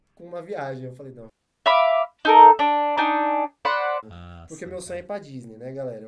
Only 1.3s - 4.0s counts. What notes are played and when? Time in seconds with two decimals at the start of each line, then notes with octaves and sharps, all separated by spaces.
1.66 E5 F5 B5 D6
2.25 D#4 A4 A#4
2.59 D4
2.98 D4 D#4 G#5
3.65 C5 D5 F#5 B5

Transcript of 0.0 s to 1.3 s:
com uma viagem. Eu falei, não.